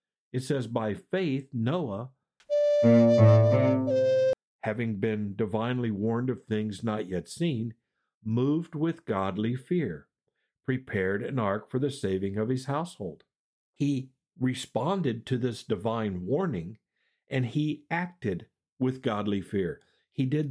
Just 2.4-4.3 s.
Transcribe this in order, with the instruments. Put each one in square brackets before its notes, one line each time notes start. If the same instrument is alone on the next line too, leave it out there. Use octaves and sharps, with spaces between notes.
[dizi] D5
[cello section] A#2
A2
C3
[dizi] D5
C5